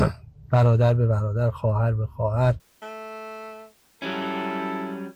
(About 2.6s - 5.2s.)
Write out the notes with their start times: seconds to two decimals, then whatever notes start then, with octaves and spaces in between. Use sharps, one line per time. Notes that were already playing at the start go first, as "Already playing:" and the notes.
2.82 A3
4.02 F#3 G3 C#4 E4 A4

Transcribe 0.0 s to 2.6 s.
برادر به برادر خواهر به خواهر